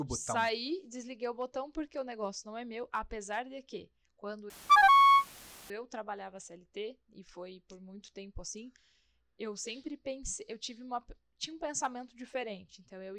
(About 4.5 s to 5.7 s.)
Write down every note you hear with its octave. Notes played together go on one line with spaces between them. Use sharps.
D6
G#5
G5
C#6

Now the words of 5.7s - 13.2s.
eu trabalhava CLT, e foi por muito tempo assim, eu sempre pensei, eu tive uma tinha um pensamento diferente. Então eu